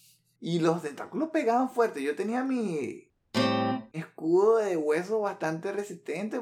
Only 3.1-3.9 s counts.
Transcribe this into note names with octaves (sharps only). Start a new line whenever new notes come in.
A2 G3 C4